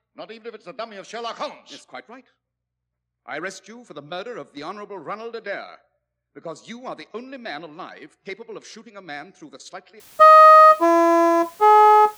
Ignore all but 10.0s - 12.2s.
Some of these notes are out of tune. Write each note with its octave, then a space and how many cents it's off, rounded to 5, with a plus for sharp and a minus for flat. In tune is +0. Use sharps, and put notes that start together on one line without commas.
D#5 +10
E4 +35
G#4 +35